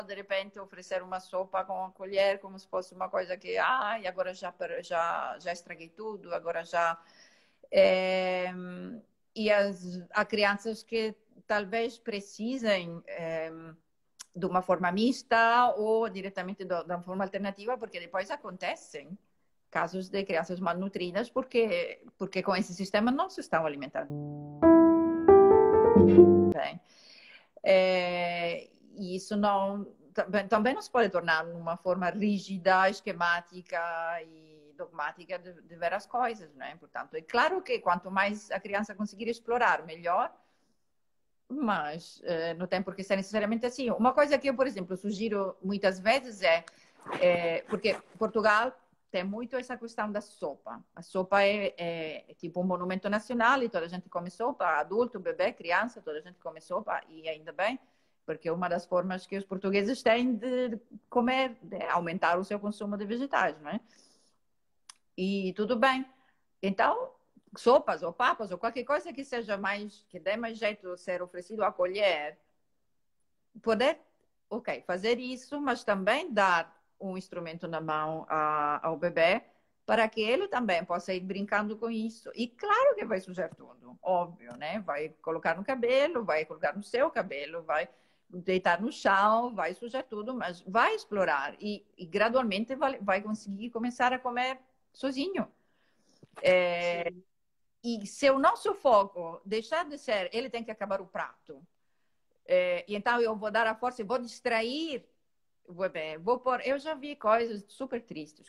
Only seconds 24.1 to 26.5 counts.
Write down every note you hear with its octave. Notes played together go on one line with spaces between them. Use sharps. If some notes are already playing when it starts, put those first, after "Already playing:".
Already playing: D3
E4
G4
A4
A4
A#4
G2 F3 A4
F4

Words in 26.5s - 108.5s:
bem. É, e isso não também, também não se pode tornar uma forma rígida, esquemática e dogmática de, de ver as coisas, né? Portanto, é claro que quanto mais a criança conseguir explorar, melhor. Mas eh, não tem por que ser necessariamente assim. Uma coisa que eu, por exemplo, sugiro muitas vezes é, é porque Portugal tem muito essa questão da sopa. A sopa é, é, é, tipo um monumento nacional e toda a gente come sopa, adulto, bebê, criança, toda a gente come sopa e ainda bem, porque é uma das formas que os portugueses têm de comer, de aumentar o seu consumo de vegetais, não é? E tudo bem. Então, sopas ou papas ou qualquer coisa que seja mais, que dê mais jeito de ser oferecido à colher, poder, ok, fazer isso, mas também dar um instrumento na mão a, ao bebê para que ele também possa ir brincando com isso. E claro que vai sujar tudo, óbvio, né? Vai colocar no cabelo, vai colocar no seu cabelo, vai deitar no chão, vai sujar tudo, mas vai explorar e, e gradualmente vai, vai conseguir começar a comer sozinho. É, e se o nosso foco deixar de ser, ele tem que acabar o prato. É, e então eu vou dar a força, vou distrair o bebê. Vou pôr, eu já vi coisas super tristes,